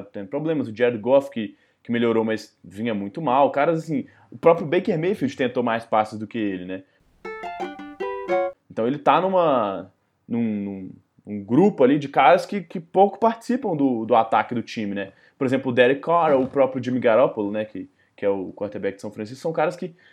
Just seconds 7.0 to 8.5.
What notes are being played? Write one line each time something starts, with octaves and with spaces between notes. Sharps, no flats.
A4
F5 A5
D4 F#4 G5
D4
G4 B4
F4 C#5 D5 F#5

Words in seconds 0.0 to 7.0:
tendo problemas, o Jared Goff, que, que melhorou, mas vinha muito mal. Caras assim, o próprio Baker Mayfield tentou mais passes do que ele, né?